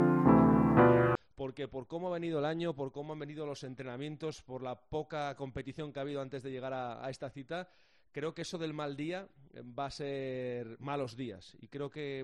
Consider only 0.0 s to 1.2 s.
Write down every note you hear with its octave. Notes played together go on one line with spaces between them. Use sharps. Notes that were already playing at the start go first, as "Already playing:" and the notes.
Already playing: D3 F3 C4 F4
D2 C3 E3 A3 E4
B2 B3 F4 B4 D5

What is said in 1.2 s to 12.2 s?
porque por cómo ha venido el año, por cómo han venido los entrenamientos, por la poca competición que ha habido antes de llegar a, a esta cita, creo que eso del mal día eh, va a ser malos días y creo que